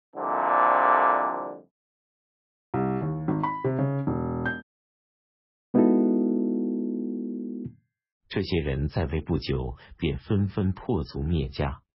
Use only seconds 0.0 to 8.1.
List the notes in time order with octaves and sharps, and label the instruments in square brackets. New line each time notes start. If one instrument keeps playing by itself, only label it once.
[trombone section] C2 F2 A#2 D3
[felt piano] C2
D#2
G#1
B5
C3
C#3
E1
G6
[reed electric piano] G#3 B3 D#4 E4 F#4 A4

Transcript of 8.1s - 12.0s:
这些人在位不久，便纷纷破族灭家。